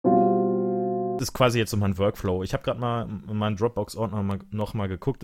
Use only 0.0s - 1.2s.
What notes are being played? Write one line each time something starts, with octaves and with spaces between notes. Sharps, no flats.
B2 G3 C4 F4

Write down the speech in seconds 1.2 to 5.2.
ist quasi jetzt so mein Workflow. Ich habe gerade mal in meinen Dropbox-Ordner mal geguckt.